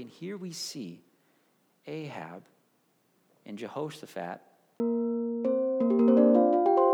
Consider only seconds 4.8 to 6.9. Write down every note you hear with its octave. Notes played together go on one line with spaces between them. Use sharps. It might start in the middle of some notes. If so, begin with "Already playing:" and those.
Already playing: A#3 A#4
C4 C5
A#3 A#4
G4
A#3 A#4
C4 C5
D4 D5
F4 F5
F4 F5
G4 G5
C5 C6